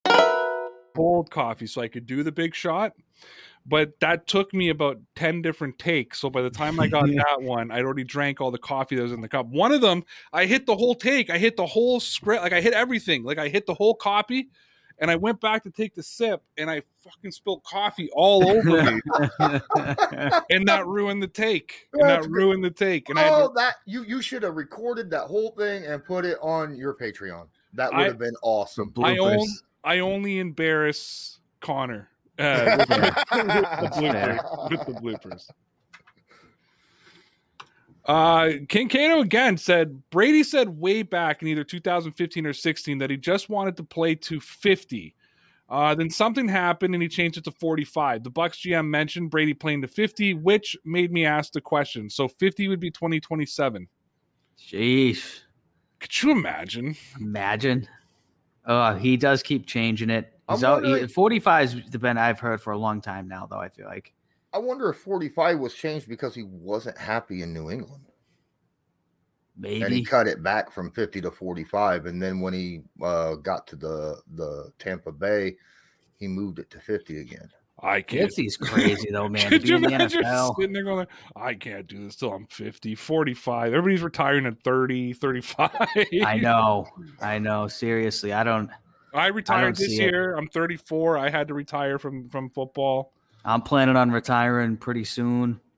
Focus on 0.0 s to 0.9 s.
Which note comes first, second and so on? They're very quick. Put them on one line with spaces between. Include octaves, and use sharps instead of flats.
F#4 A#4 B4 E5